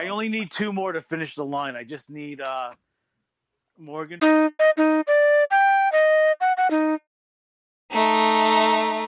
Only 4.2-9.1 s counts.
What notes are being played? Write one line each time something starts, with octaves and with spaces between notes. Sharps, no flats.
D#4
D#5
D#4
D5
G5
D#5
F#5
F#5
D#4
A3 D#4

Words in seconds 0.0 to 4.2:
I only need two more to finish the line. I just need uh, Morgan